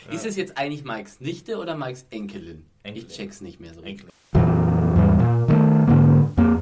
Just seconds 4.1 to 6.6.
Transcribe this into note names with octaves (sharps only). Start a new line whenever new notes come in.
F2 A#2 E3 F#3
E2 G#2 E3 G3
A#2
D#3 F#3 A3
G#2 D3 A#3
F2 A#3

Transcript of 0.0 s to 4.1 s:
Ist es jetzt eigentlich Mikes Nichte oder Mikes Enkelin? Enkelin. Ich check's nicht mehr so richtig.